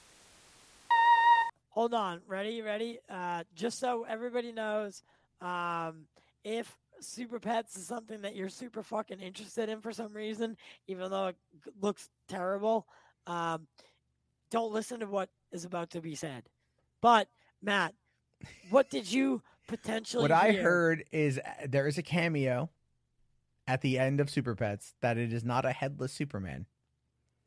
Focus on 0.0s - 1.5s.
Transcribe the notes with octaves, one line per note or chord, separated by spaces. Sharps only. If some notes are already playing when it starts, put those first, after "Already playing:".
A#5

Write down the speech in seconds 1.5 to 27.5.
Hold on, ready, ready. Uh, just so everybody knows, um, if Super Pets is something that you're super fucking interested in for some reason, even though it looks terrible, um, don't listen to what is about to be said. But Matt, what did you potentially? What I hear? heard is uh, there is a cameo at the end of Super Pets that it is not a headless Superman.